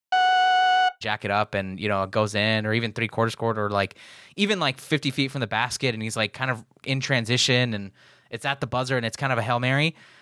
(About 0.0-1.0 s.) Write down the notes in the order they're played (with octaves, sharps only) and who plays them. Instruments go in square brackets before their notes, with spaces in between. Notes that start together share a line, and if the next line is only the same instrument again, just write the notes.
[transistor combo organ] F#5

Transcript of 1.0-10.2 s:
jack it up and, you know, it goes in or even three quarters court or like even like fifty feet from the basket and he's like kind of in transition and it's at the buzzer and it's kind of a Hail Mary.